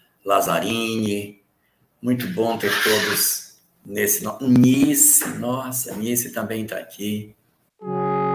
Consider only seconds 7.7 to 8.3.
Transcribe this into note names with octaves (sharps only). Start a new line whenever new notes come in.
C#3 F#3 G#4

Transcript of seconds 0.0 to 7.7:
Lazarine, muito bom ter todos nesse... Nice, nossa, Nice também está aqui.